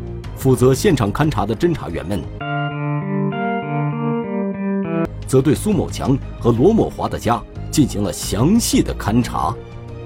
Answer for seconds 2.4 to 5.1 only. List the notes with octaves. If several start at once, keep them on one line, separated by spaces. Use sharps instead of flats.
D3 F5
D3
G3
A#3 F5
D3
A#3
G3
G3
E3